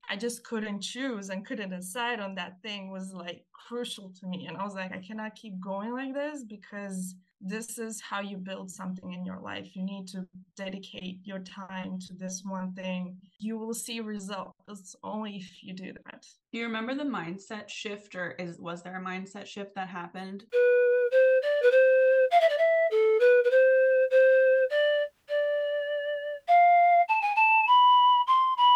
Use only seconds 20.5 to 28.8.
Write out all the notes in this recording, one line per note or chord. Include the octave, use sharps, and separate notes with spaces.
B4
C5
D5
B4
C5
F5
E5
D5
E5
A4
B4
B4
C5
C5
D5
D5
F5
A5
G#5
A5
B5
C6
B5